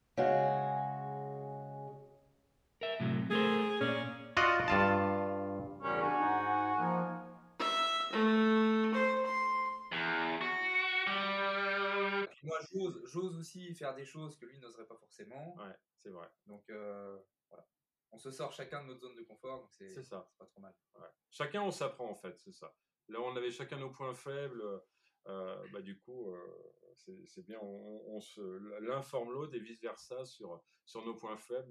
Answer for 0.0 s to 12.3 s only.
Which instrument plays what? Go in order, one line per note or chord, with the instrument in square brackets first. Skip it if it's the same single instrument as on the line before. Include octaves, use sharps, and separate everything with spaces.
[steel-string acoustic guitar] C#3 G#3 F#4
[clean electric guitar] A#4 E5
A2 C3 F#3
[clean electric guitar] A3 A#4 C5 [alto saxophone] G#4
[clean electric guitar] A#2 D5 [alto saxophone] C#4
[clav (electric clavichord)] F4 F#4 D5 D#5 F#5
G2 F4 A5
[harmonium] E2 G3 A#4 [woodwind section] C#3 F#4 G4 [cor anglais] C#4
[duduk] D4 [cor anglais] F#4 [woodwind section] G#5
[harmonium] G#2 F#5 [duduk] D#4
[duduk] F3 [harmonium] A#3 D#4 A#4
[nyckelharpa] E5
A3
C5
C6
[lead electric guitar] E2
F#4
G3